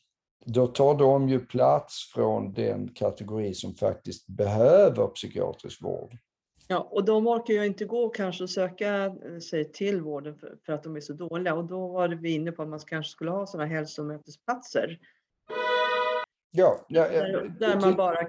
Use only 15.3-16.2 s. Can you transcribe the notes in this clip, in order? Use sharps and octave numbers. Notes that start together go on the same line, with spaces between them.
B4 D#5